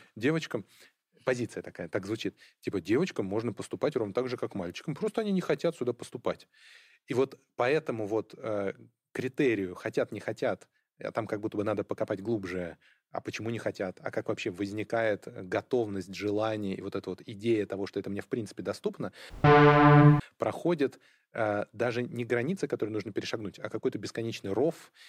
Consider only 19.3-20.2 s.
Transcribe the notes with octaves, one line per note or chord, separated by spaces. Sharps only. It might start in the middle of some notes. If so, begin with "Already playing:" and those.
D3